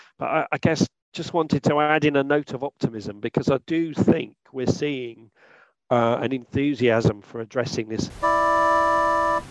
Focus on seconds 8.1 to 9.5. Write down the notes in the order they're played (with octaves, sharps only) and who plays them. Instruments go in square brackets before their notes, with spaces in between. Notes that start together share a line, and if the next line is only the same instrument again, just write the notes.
[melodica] E4 D5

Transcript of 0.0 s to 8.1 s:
but I, I guess just wanted to add in a note of optimism because I do think we're seeing uh, an enthusiasm for addressing this